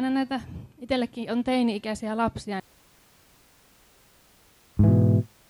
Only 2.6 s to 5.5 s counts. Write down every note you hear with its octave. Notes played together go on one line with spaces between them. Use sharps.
G#2 B2 E3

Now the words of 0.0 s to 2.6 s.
aina näitä itsellekin on teini-ikäisiä lapsia,